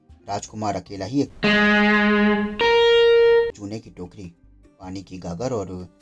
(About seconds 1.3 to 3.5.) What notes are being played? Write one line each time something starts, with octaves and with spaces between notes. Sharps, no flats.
G#3
A#4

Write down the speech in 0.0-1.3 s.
राजकुमार अकेला ही एक